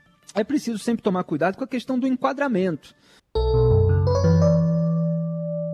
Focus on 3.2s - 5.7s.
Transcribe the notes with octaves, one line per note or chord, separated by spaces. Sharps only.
B1 A4
B2
F#2
C#3
F#2 B4
C#5
E3 B4
D5